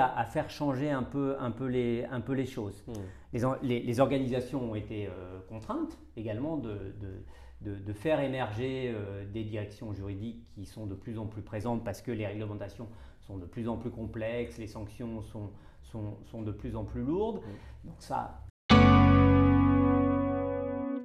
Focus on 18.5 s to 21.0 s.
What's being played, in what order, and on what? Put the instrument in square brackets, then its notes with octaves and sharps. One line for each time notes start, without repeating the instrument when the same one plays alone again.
[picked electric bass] F#1 A3 [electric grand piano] B3 D6 C#7 [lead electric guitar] C#4 F#5